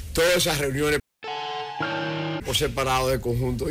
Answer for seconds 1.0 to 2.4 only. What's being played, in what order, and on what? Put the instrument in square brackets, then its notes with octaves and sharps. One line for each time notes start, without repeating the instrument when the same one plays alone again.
[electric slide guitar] A4 F#5 [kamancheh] G#5 A5
[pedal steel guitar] D#3 F6 G6 [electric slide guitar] E4 C#5 D5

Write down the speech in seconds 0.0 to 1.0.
todas esas reuniones